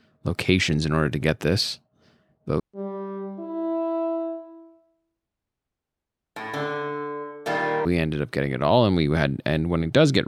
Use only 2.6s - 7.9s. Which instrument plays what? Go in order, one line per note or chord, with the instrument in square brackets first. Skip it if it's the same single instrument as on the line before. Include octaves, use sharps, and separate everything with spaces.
[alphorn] G3
E4
[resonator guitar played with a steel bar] A2
D3
A#2 D#3 G3 A#3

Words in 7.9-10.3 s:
we ended up getting it all, and we had. And when it does get